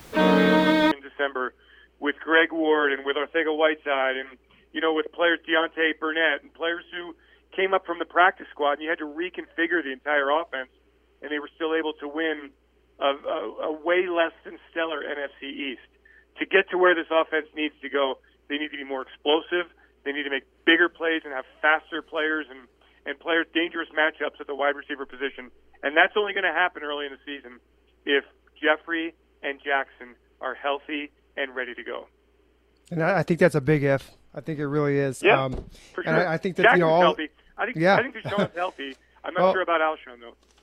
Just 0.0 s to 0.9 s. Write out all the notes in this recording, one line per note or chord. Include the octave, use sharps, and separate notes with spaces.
D3 F#3 A#3 C#4 D#4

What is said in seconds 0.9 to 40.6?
in December with Greg Ward and with Arcega-Whiteside and, you know, with players Deontay Burnett and players who came up from the practice squad and you had to reconfigure the entire offense and they were still able to win a, a, a way less than stellar NFC East. To get to where this offense needs to go, they need to be more explosive. They need to make bigger plays and have faster players and, and players dangerous matchups at the wide receiver position. And that's only going to happen early in the season if Jeffery and Jackson are healthy and ready to go. And I think that's a big if. I think it really is. Yeah, um, for and sure. I, I think that Jackson's you know all. healthy. I think Yeah. I think DeSean's healthy. I'm not Well- sure about Alshon though.